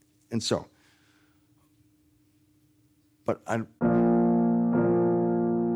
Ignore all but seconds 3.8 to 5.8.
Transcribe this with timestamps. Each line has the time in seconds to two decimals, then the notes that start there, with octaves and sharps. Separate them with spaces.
3.81 A#2 F3 A#3
4.73 A#2 F3 A#3